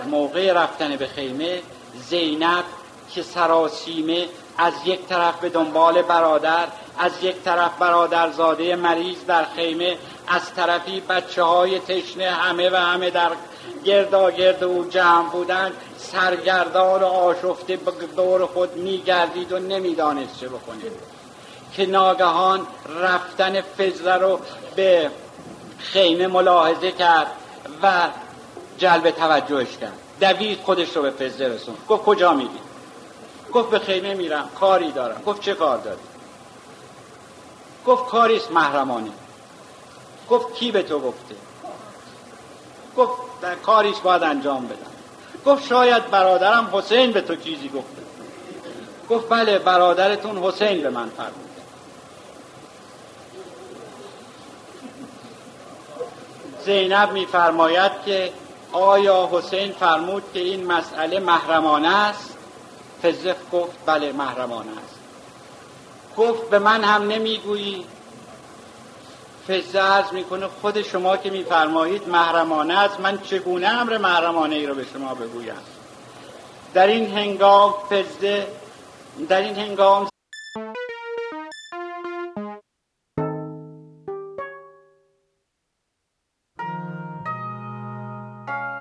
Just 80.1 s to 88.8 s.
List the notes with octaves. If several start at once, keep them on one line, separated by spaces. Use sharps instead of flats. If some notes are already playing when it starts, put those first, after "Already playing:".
A6
A3
B4
A#4
A#4
D#4
A6
F4
F4
G#3
D#3 C4 D#4 A4
G4
C#5
D#3 F3 A#4
B2 G#3 D#5
C#4 F5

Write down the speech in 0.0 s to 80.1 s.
موقع رفتن به خیمه زینب که سراسیمه از یک طرف به دنبال برادر از یک طرف برادرزاده مریض در خیمه از طرفی بچه های تشنه همه و همه در گردا گرد او جمع بودند سرگردان و آشفته دور خود میگردید و نمی‌دانست چه بکنه. که ناگهان رفتن فزره رو به خیمه ملاحظه کرد و جلب توجهش کرد. دوید خودش رو به فزره رسون گفت کجا میری؟ گفت به خیمه میرم. کاری دارم. گفت چه کار داری؟ گفت کاریست محرمانه. گفت کی به تو گفته؟ گفت کاریش باید انجام بدم. گفت شاید برادرم حسین به تو چیزی گفته. گفت بله برادرتون حسین به من فرموده زینب میفرماید که آیا حسین فرمود که این مسئله محرمانه است؟ فزف گفت بله محرمانه است. گفت به من هم نمی‌گویی. فزه می‌کنه خود شما که میفرمایید محرمانه است من چگونه امر محرمانه ای رو به شما بگویم؟ در این هنگام فزه در این هنگام